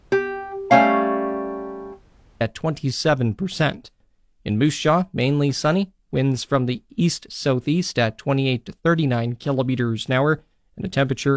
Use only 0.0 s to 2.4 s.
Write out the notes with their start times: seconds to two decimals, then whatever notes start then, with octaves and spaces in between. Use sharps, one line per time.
0.12 G4
0.71 G3 A3 C#4 F5